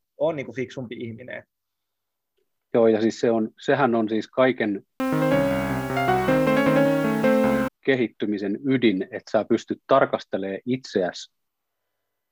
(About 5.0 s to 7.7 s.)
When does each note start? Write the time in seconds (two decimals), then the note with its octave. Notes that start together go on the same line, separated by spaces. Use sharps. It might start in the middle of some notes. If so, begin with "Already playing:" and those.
Already playing: C4
5.12 D#3
5.22 C5
5.31 C2 C#4 C#5
5.51 C2
5.70 C3
5.90 C3
5.97 F5
6.08 C2 F#4 F#5
6.28 D#3 C4 C5
6.46 A3 C4 C5
6.57 C#4 C#5
6.66 D#3 C4 C5
6.76 C#4 C#5
6.85 D#3
7.04 A3
7.23 A3 C4 C5
7.44 C#2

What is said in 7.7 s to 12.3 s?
kehittymisen ydin, että sä pystyt tarkastelemaan itseäsi